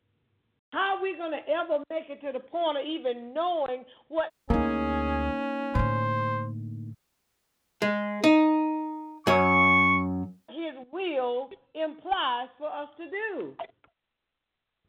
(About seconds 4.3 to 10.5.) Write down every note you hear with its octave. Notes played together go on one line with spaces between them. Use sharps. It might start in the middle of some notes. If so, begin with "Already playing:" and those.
D2 A#3 C#4 D#4 E4 G#4
A2 D3 C5
G#3
D#4
F#2 C#5 C#6